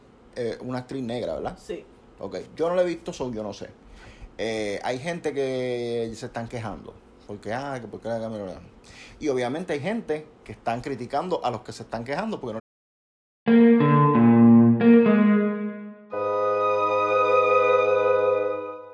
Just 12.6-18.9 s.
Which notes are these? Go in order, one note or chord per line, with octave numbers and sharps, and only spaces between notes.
A#3
D3
A#2
A#3
G#3
G#2 B4 D#6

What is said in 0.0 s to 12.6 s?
es una actriz negra, ¿verdad? Sí. Ok, yo no lo he visto, so yo no sé. Eh, hay gente que se están quejando. Porque, ah, que porque la cámara. Y obviamente hay gente que están criticando a los que se están quejando porque no